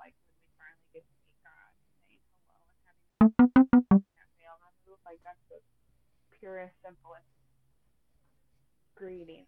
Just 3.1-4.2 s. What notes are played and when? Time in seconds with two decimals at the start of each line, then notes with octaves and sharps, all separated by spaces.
3.21 A3
3.39 B3
3.56 C4
3.73 B3
3.91 G3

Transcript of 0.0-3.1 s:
like when we finally get to meet God, and saying hello and having